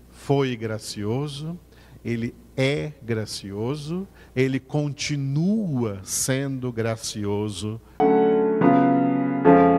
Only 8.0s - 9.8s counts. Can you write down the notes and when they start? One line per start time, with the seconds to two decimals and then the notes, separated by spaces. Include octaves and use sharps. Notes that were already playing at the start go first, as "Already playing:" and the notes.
Already playing: D3 F#3 A3 C#4 F#5
8.61 C#3 F#3 B3 F4
9.45 F2 F3 G#3 C#4 F4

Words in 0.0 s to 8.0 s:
foi gracioso, ele é gracioso, ele continua sendo gracioso